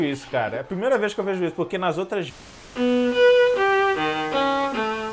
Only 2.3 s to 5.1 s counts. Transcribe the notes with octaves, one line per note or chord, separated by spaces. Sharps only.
B3
B4
G4
D#3
C#4
A3